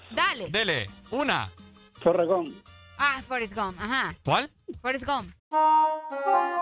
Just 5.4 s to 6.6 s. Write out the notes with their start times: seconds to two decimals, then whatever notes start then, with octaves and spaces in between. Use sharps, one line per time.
5.52 D#4
6.11 C#4
6.26 G4
6.33 F4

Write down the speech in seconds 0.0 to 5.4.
Dale. Dele, una. Forregón. Ah, Forrest Gump, ajá. ¿Cuál? Forrest Gump.